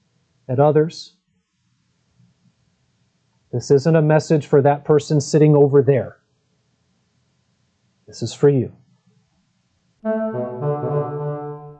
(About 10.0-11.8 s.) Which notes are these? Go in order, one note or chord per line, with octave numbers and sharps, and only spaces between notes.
A3
B2
D3
B2
D3
D3